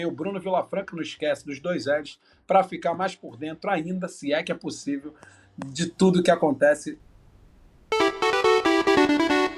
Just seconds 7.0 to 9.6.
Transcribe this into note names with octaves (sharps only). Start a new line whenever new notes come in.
A4
E4 G4
F#4 A4
G4 B4
F#4 A4
E4 G4
E4 G4
D4 F#4
D4
E4
D4 F#4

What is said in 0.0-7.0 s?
o Bruno Vilafranca, não esquece dos dois L's, para ficar mais por dentro ainda, se é que é possível, de tudo que acontece